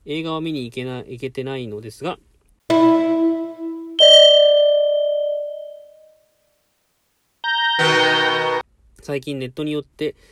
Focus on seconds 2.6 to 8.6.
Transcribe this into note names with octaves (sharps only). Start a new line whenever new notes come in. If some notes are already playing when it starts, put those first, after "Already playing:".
E4
D5 D#5 G7
A#5 G6
B2 D#3 B3